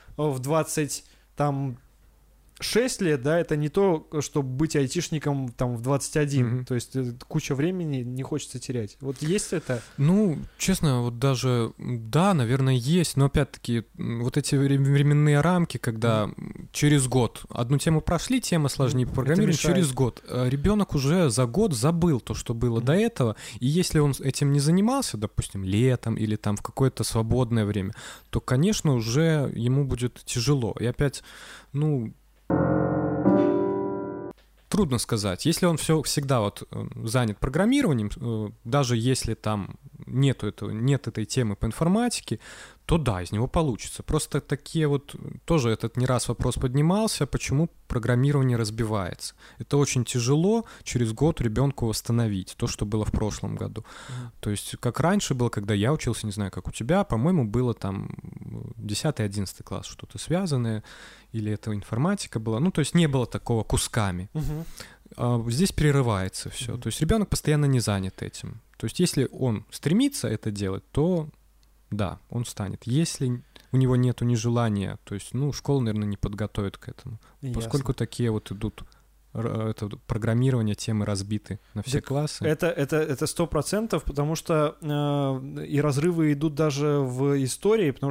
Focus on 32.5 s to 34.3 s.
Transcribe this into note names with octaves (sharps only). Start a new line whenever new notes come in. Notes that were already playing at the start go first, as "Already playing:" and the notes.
Already playing: F1 D#2 D3
A#2 G3 D4 G4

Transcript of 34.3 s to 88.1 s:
Трудно сказать. Если он все всегда вот э, занят программированием, э, даже если там нету этого, нет этой темы по информатике, то да, из него получится. Просто такие вот, тоже этот не раз вопрос поднимался, почему программирование разбивается. Это очень тяжело через год ребенку восстановить то, что было в прошлом году. То есть, как раньше было, когда я учился, не знаю, как у тебя, по-моему, было там 10-11 класс, что-то связанное, или это информатика была. Ну, то есть не было такого кусками. Мгм. А здесь прерывается все. Мгм. То есть ребенок постоянно не занят этим. То есть если он стремится это делать, то да, он станет. Если у него нету ни желания, то есть, ну, школа, наверное, не подготовит к этому. Поскольку такие вот идут это программирование темы разбиты на все Так классы. Это это это сто процентов, потому что э, и разрывы идут даже в истории, потому